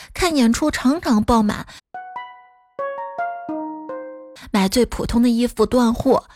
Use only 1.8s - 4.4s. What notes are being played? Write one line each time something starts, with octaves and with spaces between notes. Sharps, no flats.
F#5
B5
C#5
A#5
F5
D#4
C5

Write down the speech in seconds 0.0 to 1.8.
看演出，场场爆满。